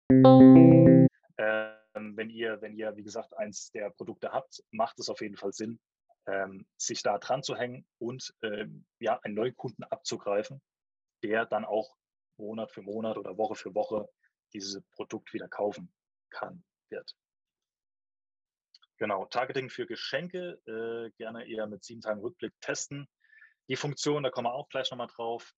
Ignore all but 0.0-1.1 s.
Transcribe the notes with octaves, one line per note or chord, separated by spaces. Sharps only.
C3
C4
C3
E3
E3
C3